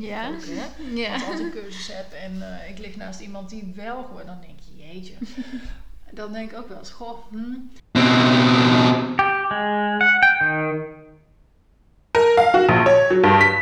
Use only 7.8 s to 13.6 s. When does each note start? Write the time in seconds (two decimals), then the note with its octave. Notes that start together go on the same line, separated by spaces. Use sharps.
7.96 B2 C4
9.19 G4
9.51 G#3
10.01 F#5
10.23 G5
10.41 D#3
12.15 A#4
12.37 F5
12.54 F#4
12.69 A#1
12.86 C#5
13.11 F#3
13.24 G2
13.41 B6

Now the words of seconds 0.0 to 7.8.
Ja. Ook, hè? ja. Want als ik een cursus heb en uh, ik lig naast iemand die wel gewoon, dan denk je, jeetje dan denk ik ook wel eens, goh, hm.